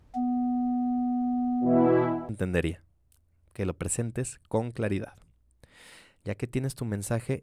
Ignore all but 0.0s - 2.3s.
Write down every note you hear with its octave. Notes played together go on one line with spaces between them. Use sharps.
B3
B2 E3 E4